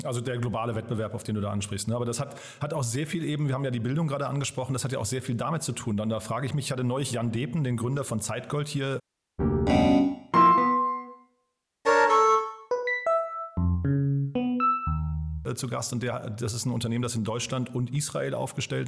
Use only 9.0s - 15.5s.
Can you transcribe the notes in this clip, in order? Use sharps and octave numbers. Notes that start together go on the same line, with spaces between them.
F1 D2 A#3 G4
G2 B2 C#4
F3 A#3 E4 C6
B3
D4 A#4 C#5 A5
A4 C#6
B4
B6
E5
F2
C#3
B3
E6
D#2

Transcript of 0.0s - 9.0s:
Also der globale Wettbewerb, auf den du da ansprichst. Ne? Aber das hat, hat auch sehr viel eben, wir haben ja die Bildung gerade angesprochen, das hat ja auch sehr viel damit zu tun. Dann da frage ich mich, ich hatte neulich Jan Depen, den Gründer von Zeitgold hier